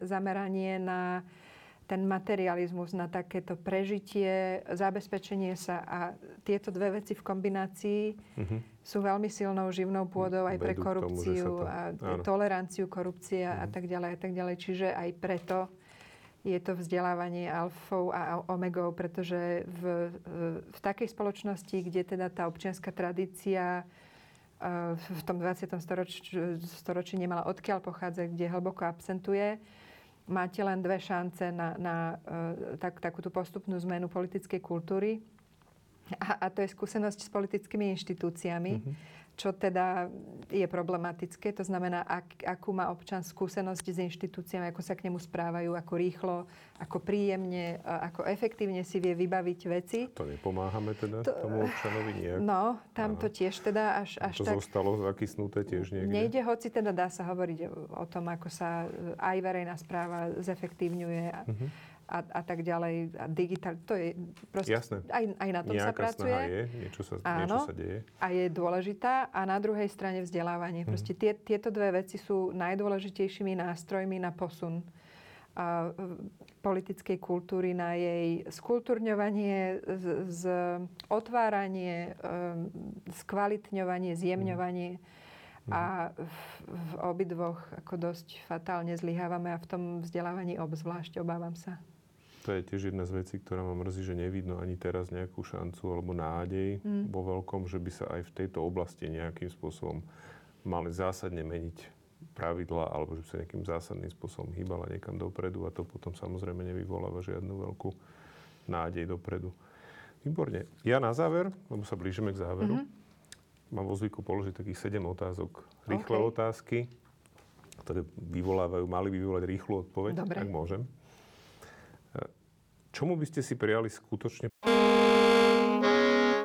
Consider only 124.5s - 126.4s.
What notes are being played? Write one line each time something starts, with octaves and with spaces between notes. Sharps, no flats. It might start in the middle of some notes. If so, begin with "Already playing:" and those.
G#3 A#3 B3
G#3 C#4 C#5